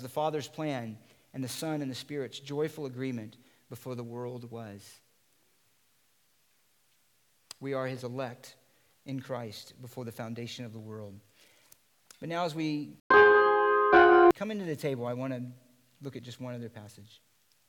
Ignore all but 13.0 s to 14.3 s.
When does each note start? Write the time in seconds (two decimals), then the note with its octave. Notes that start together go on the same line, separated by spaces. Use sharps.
13.10 G#4 C5
13.92 F4 F#5 G5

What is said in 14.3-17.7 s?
come into the table, I want to look at just one other passage